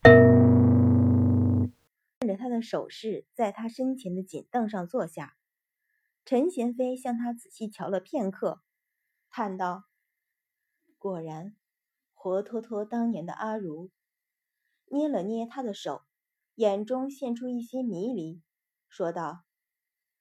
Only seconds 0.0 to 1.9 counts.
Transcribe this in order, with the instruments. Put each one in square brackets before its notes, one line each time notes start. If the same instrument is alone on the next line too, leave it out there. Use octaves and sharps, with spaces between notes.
[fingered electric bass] G2 B2 B3 [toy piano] A#4 E5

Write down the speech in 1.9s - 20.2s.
看着他的手势，在他身前的锦凳上坐下。陈贤妃向他仔细瞧了片刻，叹道：“果然，活脱脱当年的阿如。”捏了捏他的手，眼中现出一些迷离，说道